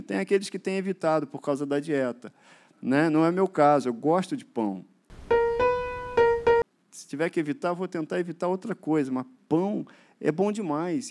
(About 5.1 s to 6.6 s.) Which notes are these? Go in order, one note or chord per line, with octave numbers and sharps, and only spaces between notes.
A#4
B4
A#4
A#4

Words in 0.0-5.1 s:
Tem aqueles que têm evitado por causa da dieta. Né? Não é meu caso, eu gosto de pão.